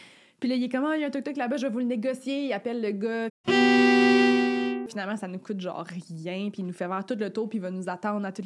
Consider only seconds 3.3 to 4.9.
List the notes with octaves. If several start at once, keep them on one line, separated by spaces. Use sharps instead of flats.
B3 F#4 G4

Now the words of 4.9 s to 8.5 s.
Finalement, ça nous coûte genre rien. Puis il nous fait faire tout le tour, puis il va nous attendre à toutes